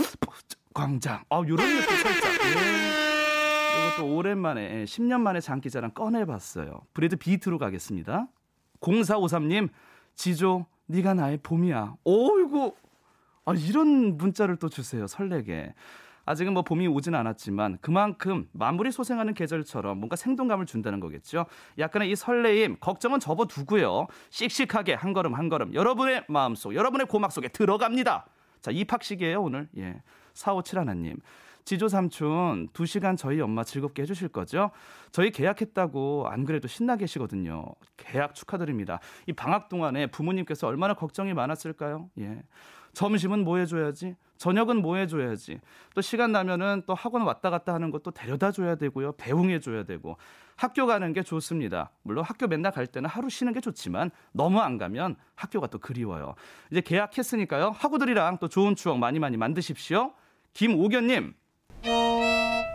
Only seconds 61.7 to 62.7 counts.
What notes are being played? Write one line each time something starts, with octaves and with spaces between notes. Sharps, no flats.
A#3 D#5 A#5
E5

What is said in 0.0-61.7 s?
광장. 아, 요런 느낌 살짝. 예. 이것도 오랜만에, 10년 예, 만에 장기자랑 꺼내봤어요. 브레드 비트로 가겠습니다. 0453님, 지조, 네가 나의 봄이야. 오이고, 아, 이런 문자를 또 주세요. 설레게. 아직은 뭐 봄이 오진 않았지만 그만큼 마무리 소생하는 계절처럼 뭔가 생동감을 준다는 거겠죠. 약간의 이 설레임, 걱정은 접어두고요. 씩씩하게 한 걸음 한 걸음 여러분의 마음속, 여러분의 고막 속에 들어갑니다. 자, 입학식이에요, 오늘. 예. 457 하나님. 지조 삼촌, 2시간 저희 엄마 즐겁게 해주실 거죠? 저희 계약했다고 안 그래도 신나 계시거든요. 계약 축하드립니다. 이 방학 동안에 부모님께서 얼마나 걱정이 많았을까요? 예. 점심은 뭐 해줘야지? 저녁은 뭐 해줘야지? 또 시간 나면은 또 학원 왔다 갔다 하는 것도 데려다 줘야 되고요. 배웅해줘야 되고. 학교 가는 게 좋습니다. 물론 학교 맨날 갈 때는 하루 쉬는 게 좋지만 너무 안 가면 학교가 또 그리워요. 이제 계약했으니까요. 학우들이랑 또 좋은 추억 많이 많이 만드십시오. 김오견님,